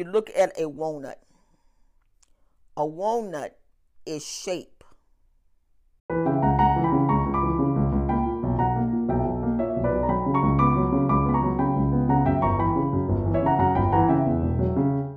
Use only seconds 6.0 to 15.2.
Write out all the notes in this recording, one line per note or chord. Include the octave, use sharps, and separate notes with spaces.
E3 B4
C#3 E5 G5
C#2 F#5 A#5
C#2 F#5 A#5
E3
G5 B5
C#3
C#2 A#5 C#6
C#2
B5 D6
E3
C#3
C#2
C#2
A#3 G5 B5
A#2
B1
B1 F#5 A#5
A#3
A#2
B1 E5 G5
B1
A#3
A#2 C#5 E5
B1
B4 D5
B1
A#5
F#3 G5 B5
C#3
A#5 C#6
C#2
B3 B5 D6
F#3
C#3
C#2 B5 D6
B3 B5
A#5 C#6
F#3
C#3 G5 B5
C#2
B3
C#3 F#5 A#5
F#2 E5 G5
G1 A#5 C#6
E3 G5 B5
C#3
F#2
G1
E3
C#5 E5
C#3 F#5 A#5
F#2 F#5 A#5
G1 G5 B5
E3 F#5 A#5
C#3 E5 G5
E2
E1
F#3
C#3